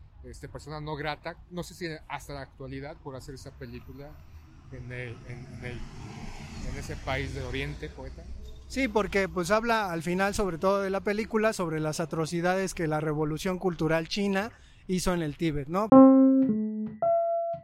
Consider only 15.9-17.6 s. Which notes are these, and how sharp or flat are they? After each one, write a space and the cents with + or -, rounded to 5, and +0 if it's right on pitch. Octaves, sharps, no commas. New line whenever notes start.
C4 +25
A3 -40
E5 +40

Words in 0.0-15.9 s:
este persona no grata, no sé si hasta la actualidad por hacer esa película en el, en, en el- en ese país del Oriente, poeta. Sí, porque pues habla al final sobre todo de la película sobre las atrocidades que la revolución cultural china hizo en el Tíbet, ¿no?